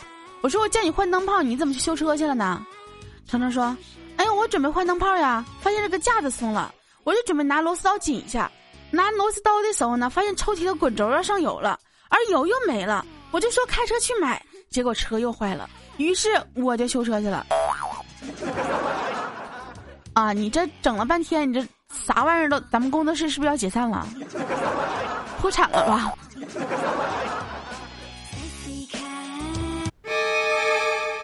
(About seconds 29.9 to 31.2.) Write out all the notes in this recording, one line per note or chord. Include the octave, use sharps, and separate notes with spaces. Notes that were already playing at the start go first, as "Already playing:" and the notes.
A4 D#5 G#5 D6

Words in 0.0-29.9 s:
我说我叫你换灯泡，你怎么去修车去了呢？程程说：“哎，我准备换灯泡呀，发现这个架子松了，我就准备拿螺丝刀紧一下。拿螺丝刀的时候呢，发现抽屉的滚轴要上油了，而油又没了。我就说开车去买，结果车又坏了，于是我就修车去了。啊，你这整了半天，你这啥玩意儿都，咱们工作室是不是要解散了？破产了吧？”